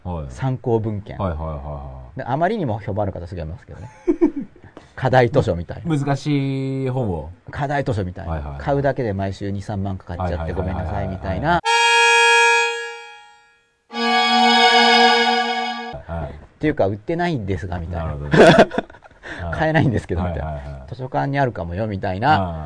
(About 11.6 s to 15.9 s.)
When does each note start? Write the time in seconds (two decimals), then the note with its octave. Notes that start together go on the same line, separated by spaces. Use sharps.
11.66 A#4 G#5
13.95 A#3 F#5 G#5 G#6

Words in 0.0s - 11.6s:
はい。参考文献。はいはいはであまりにも評判ある方すげえいますけどね。課題図書みたいな。難しい本を。課題図書みたいな。はいはいはい買うだけで毎週2、3万かかっちゃってごめんなさいみたいな。